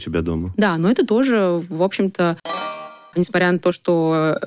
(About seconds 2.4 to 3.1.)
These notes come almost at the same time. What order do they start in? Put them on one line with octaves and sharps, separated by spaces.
E3 G4 F#3 A#3 D#3